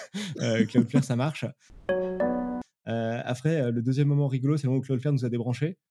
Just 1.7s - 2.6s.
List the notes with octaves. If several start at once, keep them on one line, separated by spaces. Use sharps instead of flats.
F#3 C#5
B3 D5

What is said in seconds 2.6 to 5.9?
Euh, après, euh, le deuxième moment rigolo, c'est le moment où Cloudflare nous a débranchés.